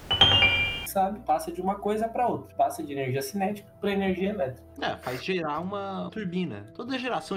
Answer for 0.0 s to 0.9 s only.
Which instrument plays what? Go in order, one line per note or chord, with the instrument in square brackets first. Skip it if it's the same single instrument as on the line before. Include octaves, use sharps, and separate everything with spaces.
[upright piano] F#7
G7
F7
D7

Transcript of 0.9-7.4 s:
sabe, passa de uma coisa para outra. Passa de energia cinética para energia elétrica. É, faz gerar uma turbina. Toda geração